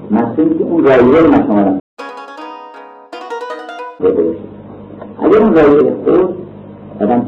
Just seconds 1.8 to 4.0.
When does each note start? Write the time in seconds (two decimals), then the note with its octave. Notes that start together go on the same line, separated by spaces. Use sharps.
1.98 C#3 G#3 B3 C#4
2.09 B3
2.17 C#4
2.28 C#4
2.37 C#3 G#3 B3 D#4
2.74 C#3 G#3 B3
3.12 C#3 G#3 B3 F4
3.21 F#4
3.30 A#4
3.41 B4
3.50 D#3 G#3 B3 D#5
3.59 F#5
3.69 F5
3.79 B4